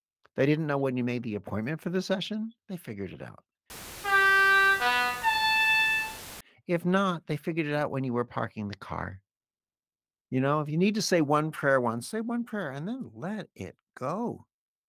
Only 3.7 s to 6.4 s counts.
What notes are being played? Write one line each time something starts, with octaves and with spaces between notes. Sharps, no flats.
G4
B3
A5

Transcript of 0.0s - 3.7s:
They didn't know when you made the appointment for the session. They figured it out.